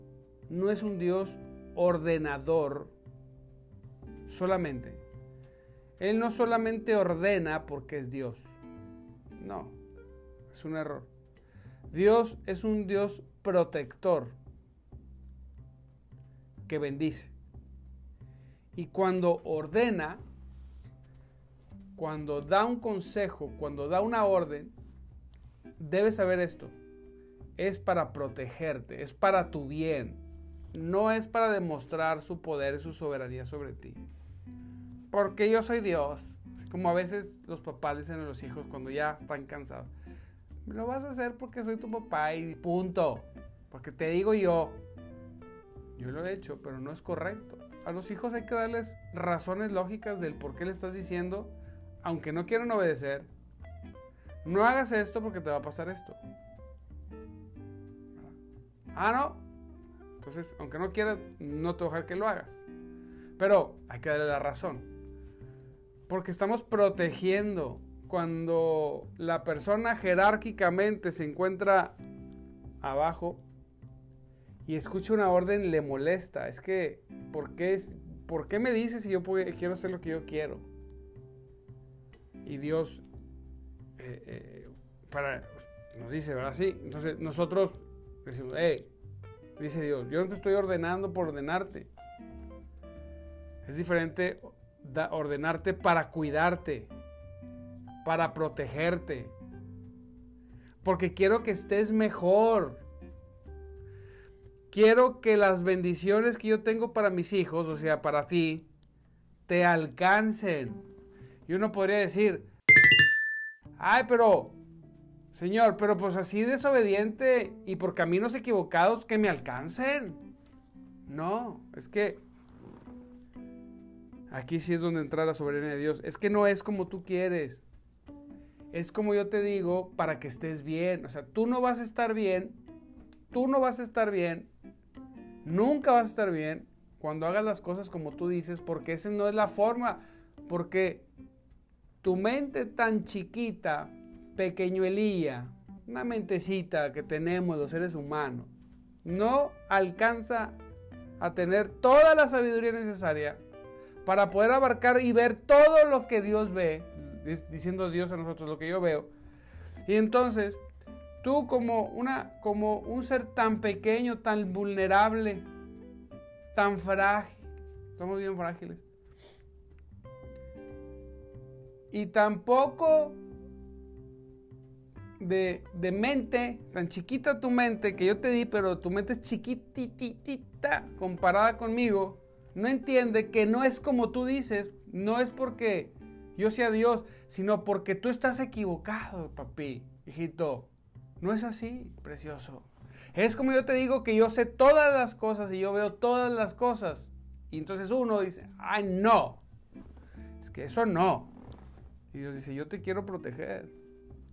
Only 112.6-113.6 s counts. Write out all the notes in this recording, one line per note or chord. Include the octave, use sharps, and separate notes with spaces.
C7
A6
B6
F7
A6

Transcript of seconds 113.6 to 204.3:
ay, pero, Señor, pero pues así desobediente y por caminos equivocados que me alcancen. No, es que aquí sí es donde entra la soberanía de Dios. Es que no es como tú quieres. Es como yo te digo para que estés bien. O sea, tú no vas a estar bien. Tú no vas a estar bien. Nunca vas a estar bien cuando hagas las cosas como tú dices porque esa no es la forma. Porque tu mente tan chiquita, pequeñuelilla, una mentecita que tenemos los seres humanos, no alcanza a tener toda la sabiduría necesaria para poder abarcar y ver todo lo que Dios ve, diciendo Dios a nosotros lo que yo veo. Y entonces, tú como, una, como un ser tan pequeño, tan vulnerable, tan frágil, somos bien frágiles, y tampoco de, de, mente, tan chiquita tu mente que yo te di, pero tu mente es chiquititita comparada conmigo, no entiende que no es como tú dices, no es porque yo sea Dios, sino porque tú estás equivocado, papi, hijito. No es así, precioso. Es como yo te digo que yo sé todas las cosas y yo veo todas las cosas. Y entonces uno dice, ay, no. Es que eso no. Y Dios dice, yo te quiero proteger.